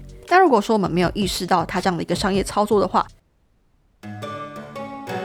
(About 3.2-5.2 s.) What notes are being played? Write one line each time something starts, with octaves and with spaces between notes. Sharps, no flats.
G#2
D3 D5
D2
C#4
B2 F#3 G#3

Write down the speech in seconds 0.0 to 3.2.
但如果说我们没有意识到它这样的一个商业操作的话，